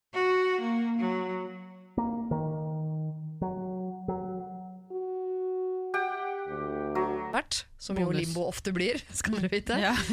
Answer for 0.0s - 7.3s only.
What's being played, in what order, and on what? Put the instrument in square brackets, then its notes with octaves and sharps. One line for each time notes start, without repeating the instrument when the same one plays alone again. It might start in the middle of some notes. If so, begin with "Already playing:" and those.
[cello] F#4
A#3
F#3
[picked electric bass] A#3
D#3
F#3
F#3
[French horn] F#4
[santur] G4 F#5 G5
[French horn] D2
[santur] F#3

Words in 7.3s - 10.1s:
hvert, som jo Bonus. limbo ofte blir, skal dere vite, Ja.